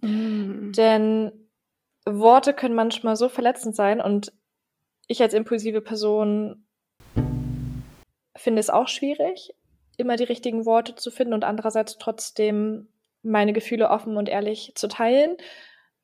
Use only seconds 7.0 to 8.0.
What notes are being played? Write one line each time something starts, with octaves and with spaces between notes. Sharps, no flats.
A#1 B2 D3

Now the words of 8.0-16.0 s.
finde es auch schwierig, immer die richtigen Worte zu finden und andererseits trotzdem meine Gefühle offen und ehrlich zu teilen.